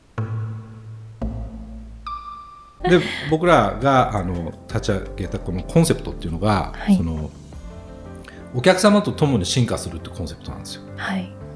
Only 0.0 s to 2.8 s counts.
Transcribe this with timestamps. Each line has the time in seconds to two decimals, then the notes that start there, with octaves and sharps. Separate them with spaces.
0.18 A2
1.22 A1
2.07 D6